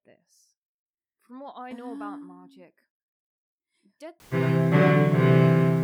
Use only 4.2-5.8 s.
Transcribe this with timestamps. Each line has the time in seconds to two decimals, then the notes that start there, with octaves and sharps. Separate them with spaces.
4.32 C3 E3
4.72 D3 F#3
5.11 C3 E3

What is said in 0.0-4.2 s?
this. From what I know about Ah. magic, dead